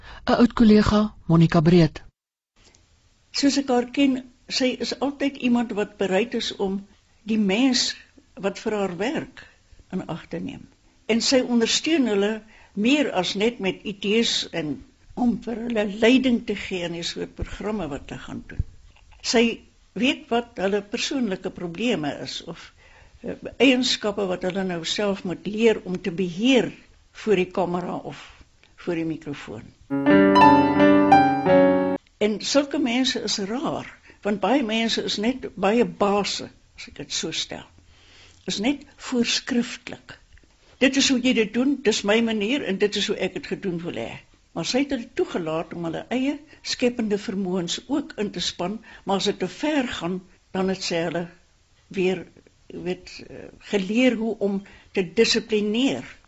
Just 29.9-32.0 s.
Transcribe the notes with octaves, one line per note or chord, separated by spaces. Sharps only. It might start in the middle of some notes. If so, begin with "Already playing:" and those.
Already playing: C#3
G3 D4
B5
C#3 A5
G3 D4
C#3 G5
F#3 C#4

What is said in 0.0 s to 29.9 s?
'n Oud kollega, Monica Breed. Soos ek haar ken, sy is altyd iemand wat bereid is om die mens wat vir haar werk in ag te neem. En sy ondersteun hulle meer as net met idees en om vir hulle leiding te gee in die soort programme wat hulle gaan doen. Sy weet wat hulle persoonlike probleme is of uh, eienskappe wat hulle nou self moet leer om te beheer voor die kamera of voor die mikrofoon.